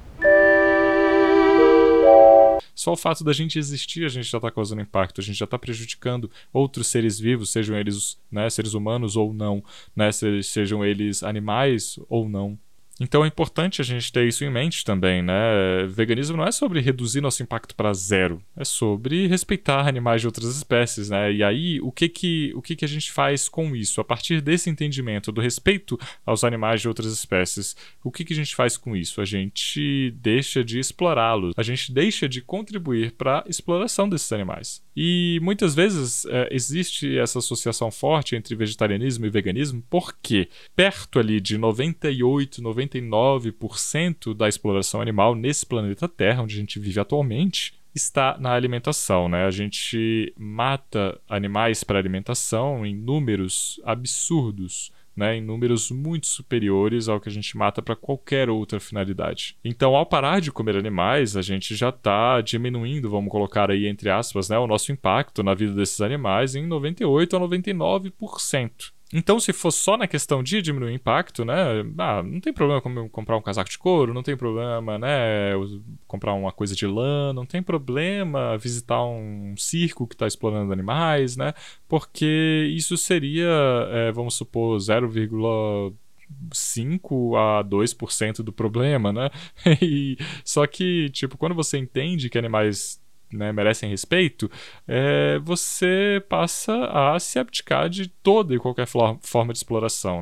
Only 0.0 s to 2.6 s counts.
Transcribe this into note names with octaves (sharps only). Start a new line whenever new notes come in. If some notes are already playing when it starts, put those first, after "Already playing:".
E4 G4 D5 A6
A#4
C#5 E5 G5